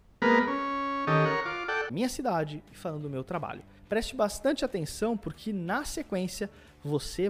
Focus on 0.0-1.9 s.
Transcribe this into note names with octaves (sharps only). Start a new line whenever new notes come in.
G#3 A#3 B3 A#4 B4
C#4
D#3 C#4 G4 A4 D#5
A#4 C#5 F#5
F4 D6
A4 D5 F#5 G5